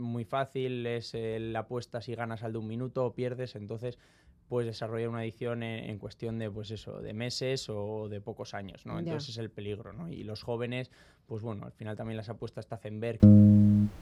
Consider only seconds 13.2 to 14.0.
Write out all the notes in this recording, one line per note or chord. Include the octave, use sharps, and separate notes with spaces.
G#2